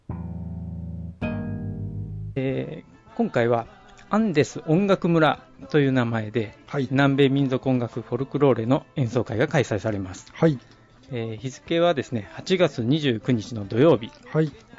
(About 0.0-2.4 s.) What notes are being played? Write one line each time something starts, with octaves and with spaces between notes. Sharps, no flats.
E2 A2 F#3
G#1 G2 G3 A#3 D#5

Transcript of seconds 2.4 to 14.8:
えー今回はアンデス音楽村という名前で、はい。南米民族音楽フォルクローレの演奏会が開催されます。はい。えー日付はですね、8月29日の土曜日、はい。